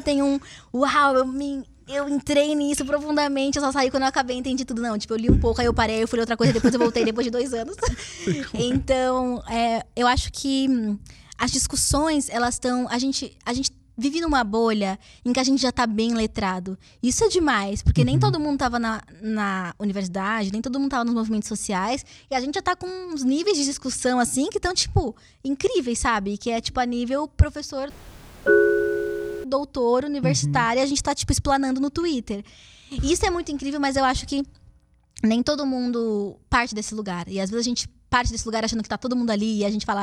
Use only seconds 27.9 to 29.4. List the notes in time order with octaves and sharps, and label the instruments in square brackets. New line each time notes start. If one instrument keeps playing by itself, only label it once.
[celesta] F4 G#4 C#5 F#6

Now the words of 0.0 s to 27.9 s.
tenho um. Uau, eu me. Eu entrei nisso profundamente, eu só saí quando eu acabei e entendi tudo. Não, tipo, eu li um pouco, aí eu parei, eu fui outra coisa, depois eu voltei depois de dois anos. então, é, eu acho que hum, as discussões, elas estão. A gente, a gente vive numa bolha em que a gente já tá bem letrado. Isso é demais, porque nem todo mundo tava na, na universidade, nem todo mundo tava nos movimentos sociais, e a gente já tá com uns níveis de discussão assim que estão, tipo, incríveis, sabe? Que é tipo a nível professor,